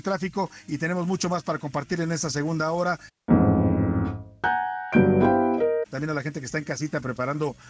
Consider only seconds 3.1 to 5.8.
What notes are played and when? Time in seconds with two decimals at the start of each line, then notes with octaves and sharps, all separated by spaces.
3.28 A1 F2 G#2
4.44 F#5 G#5 A#5 F#6 G6
4.92 G1 G2 F#3 G6 D7
5.20 B3 E4 G4 C5 F5 G5
5.58 A#4 D#5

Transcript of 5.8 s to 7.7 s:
también a la gente que está en casita preparando